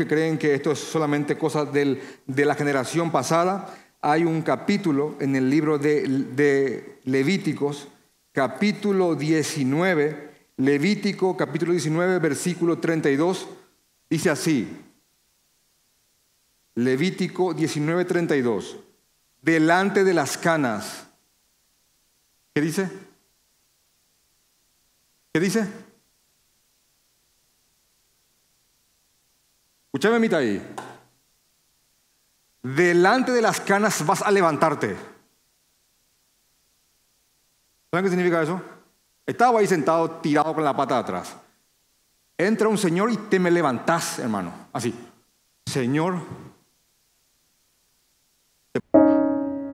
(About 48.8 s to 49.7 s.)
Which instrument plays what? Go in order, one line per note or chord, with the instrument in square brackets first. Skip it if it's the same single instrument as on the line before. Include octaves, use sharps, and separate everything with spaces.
[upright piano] C#4 D#4